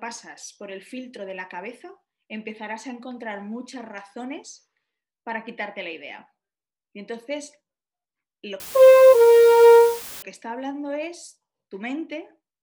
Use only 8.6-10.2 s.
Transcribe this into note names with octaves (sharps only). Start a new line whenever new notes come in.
C5
A#4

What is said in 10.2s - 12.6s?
que está hablando es tu mente